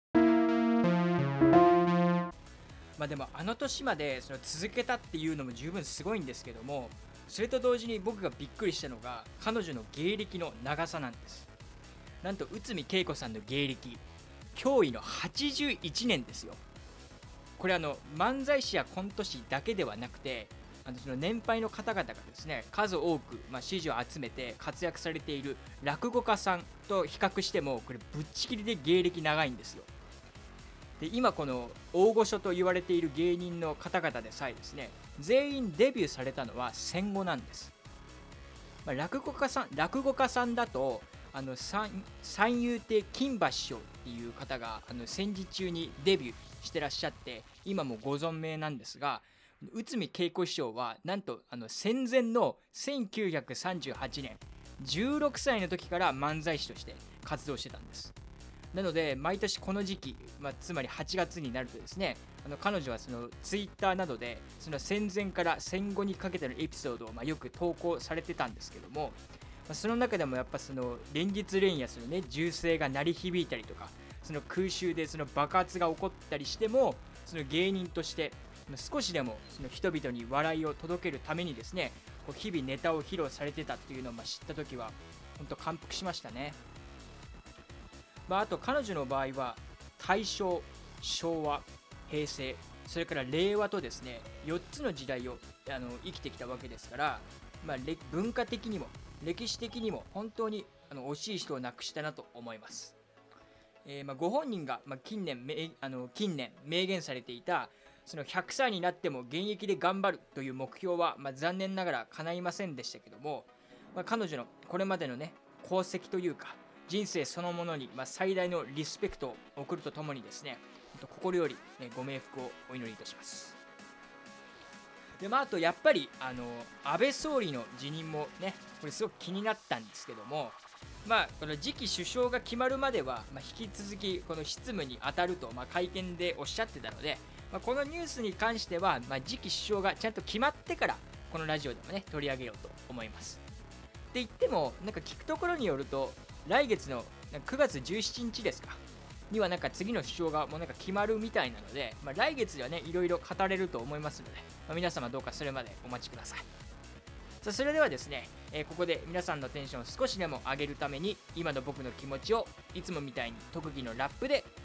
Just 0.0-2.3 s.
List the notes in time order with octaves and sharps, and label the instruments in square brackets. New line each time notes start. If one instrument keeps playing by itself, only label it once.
[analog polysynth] A#3 [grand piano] E4
[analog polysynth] A#3
F3
C#3
[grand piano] E4
[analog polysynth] F3 [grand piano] F4
[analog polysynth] F3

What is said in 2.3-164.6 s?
まあでもあの年までその続けたっていうのも十分すごいんですけどもそれと同時に僕がびっくりしたのが彼女の芸歴の長さなんです。なんと内海恵子さんの芸歴 驚異の81年ですよ。これあの漫才師やコント師だけではなくてあのその年配の方々がですね数多く、まあ、支持を集めて活躍されている落語家さんと比較してもこれぶっちぎりで芸歴長いんですよ。で今この大御所と言われている芸人の方々でさえですね全員デビューされたのは戦後なんです、まあ、落語家さん落語家さんだとあの三遊亭金馬師匠っていう方があの戦時中にデビューしてらっしゃって今もご存命なんですが 内海恵子師匠はなんとあの戦前の1938年 16歳の時から漫才師として活動してたんです。なので毎年この時期、まあ、つまり8月になるとですねあの彼女はそのツイッターなどでその戦前から戦後にかけてのエピソードをまよく投稿されてたんですけども、その中でもやっぱその連日連夜するね銃声が鳴り響いたりとかその空襲でその爆発が起こったりしてもその芸人として少しでもその人々に笑いを届けるためにですねこう日々ネタを披露されてたっていうのをま知った時は本当感服しましたね。まあ、あと彼女の場合は大正昭和 平成それから令和とですね4つの時代をあの生きてきたわけですから、まあ、文化的にも歴史的にも本当にあの惜しい人を亡くしたなと思います。えー、まあ、ご本人が、まあ、近年あの近年明言されていた その100歳になっても現役で頑張るという目標は、まあ、残念ながら叶いませんでしたけども、ま彼女のこれまでのね功績というか人生そのものに、ま、最大のリスペクトを送るとともにですね心より、ね、ご冥福をお祈りいたしますで、まあ、あとやっぱりあの安倍総理の辞任もねこれすごく気になったんですけどもまあ、この次期首相が決まるまでは、まあ、引き続きこの執務に当たると、まあ、会見でおっしゃってたので、まあ、このニュースに関しては、ま、次期首相がちゃんと決まってからこのラジオでもね取り上げようと思います。って言ってもなんか聞くところによると 来月の9月17日ですか。にはなんか次の首相がもうなんか決まるみたいなので、まあ、来月ではねいろいろ語れると思いますので、まあ、皆様どうかそれまでお待ちください。さそれではですね、えー、ここで皆さんのテンションを少しでも上げるために今の僕の気持ちをいつもみたいに特技のラップで